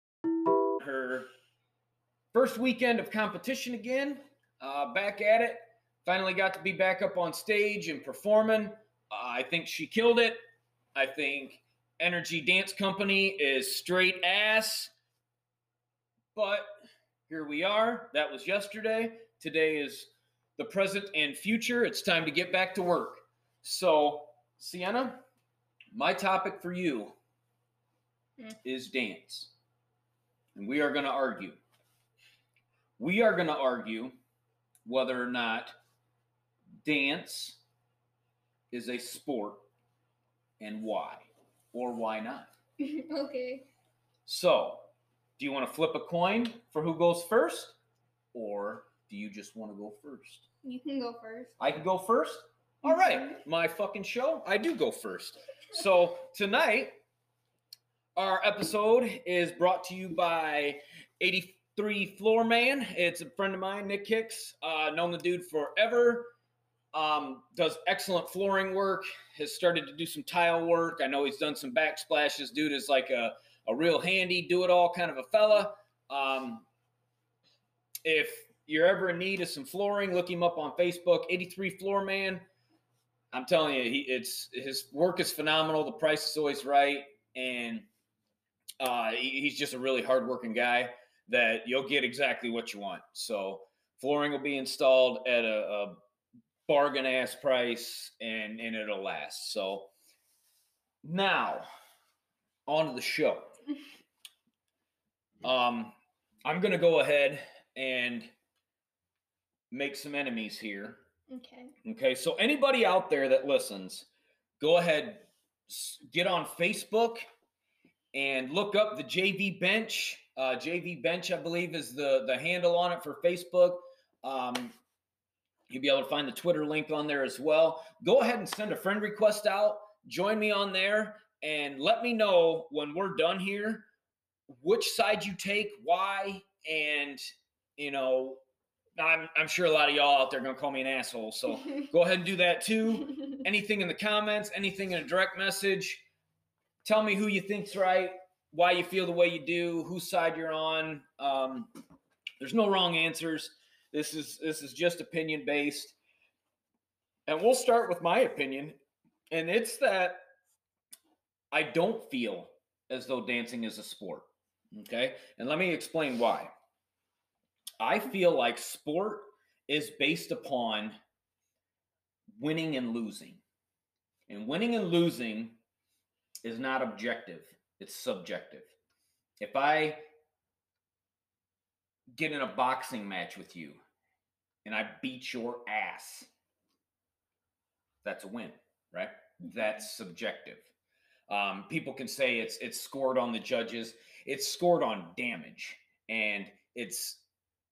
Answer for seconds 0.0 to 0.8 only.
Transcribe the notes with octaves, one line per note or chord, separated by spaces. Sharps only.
E4
G4 B4 E5 B5